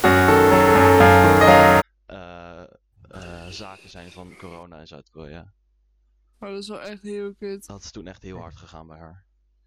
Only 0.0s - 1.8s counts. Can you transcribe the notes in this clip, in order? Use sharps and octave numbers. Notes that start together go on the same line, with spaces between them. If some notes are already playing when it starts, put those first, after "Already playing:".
F#2 F#4
D#3 A4
F#3 A4
A4
F#2
A4
F#2 F5
D#3
D#5
F#3 F5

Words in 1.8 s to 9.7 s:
eh, eh, zaken zijn van corona in Zuid-Korea. Maar dat is wel echt heel kut. Dat is toen echt heel hard gegaan bij haar.